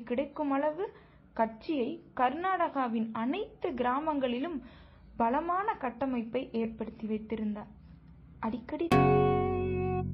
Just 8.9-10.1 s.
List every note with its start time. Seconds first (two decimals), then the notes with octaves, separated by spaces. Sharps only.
8.92 F#1 C#3 F#3 B3 F#4